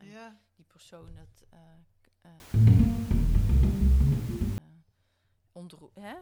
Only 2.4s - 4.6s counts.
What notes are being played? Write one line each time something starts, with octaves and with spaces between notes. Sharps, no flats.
A2
F#2
A#3
E1
G2
C2
G3
C2
C#3
B1
F4
G2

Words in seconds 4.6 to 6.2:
ontroe hè?